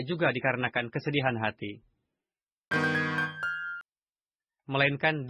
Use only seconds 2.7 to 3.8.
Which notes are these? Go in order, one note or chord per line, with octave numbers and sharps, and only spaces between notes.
G2 D#3 B3 G6
G6
G#6
G6
F6